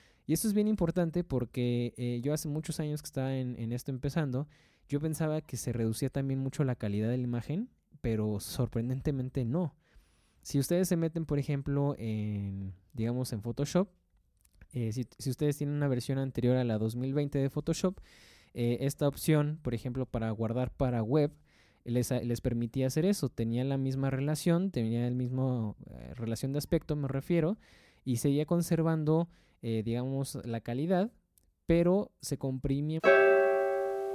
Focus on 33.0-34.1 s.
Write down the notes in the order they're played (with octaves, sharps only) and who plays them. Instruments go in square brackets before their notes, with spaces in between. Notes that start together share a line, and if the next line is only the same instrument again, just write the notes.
[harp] G4 C#5 E5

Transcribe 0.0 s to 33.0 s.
Y eso es bien importante porque eh, yo hace muchos años que estaba en, en esto empezando, yo pensaba que se reducía también mucho la calidad de la imagen, pero sorprendentemente no. Si ustedes se meten, por ejemplo, en, digamos, en Photoshop, eh, si, ustedes tienen una versión anterior a la 2020 de Photoshop, eh, esta opción, por ejemplo, para guardar para web, les, les, permitía hacer eso. Tenía la misma relación, tenía el mismo eh, relación de aspecto, me refiero, y seguía conservando, digamos, la calidad, pero se comprimía